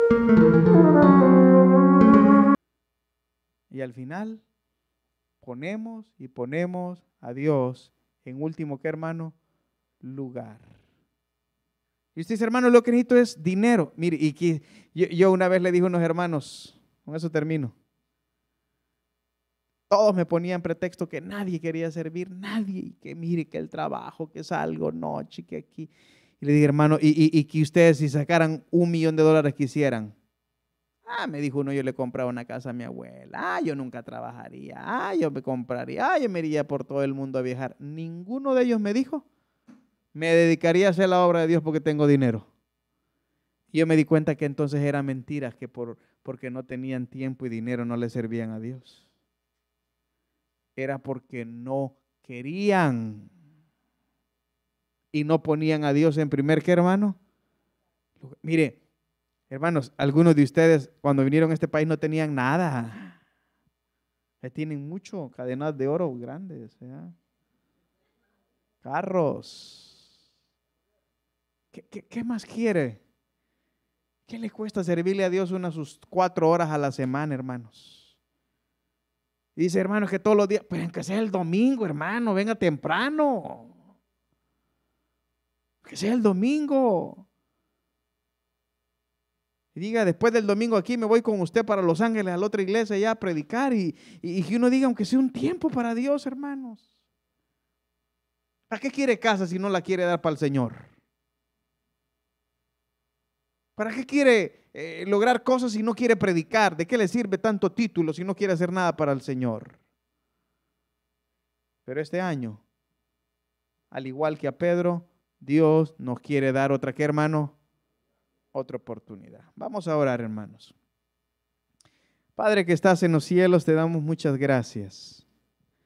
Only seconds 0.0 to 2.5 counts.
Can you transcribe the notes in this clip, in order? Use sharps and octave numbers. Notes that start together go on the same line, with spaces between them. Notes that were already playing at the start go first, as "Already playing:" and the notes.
Already playing: A#4
A#3
A3
F3
E3
E3
F3 A4
E4
D#4
D4
F#3 C#4
C4
C#4
A3
G#3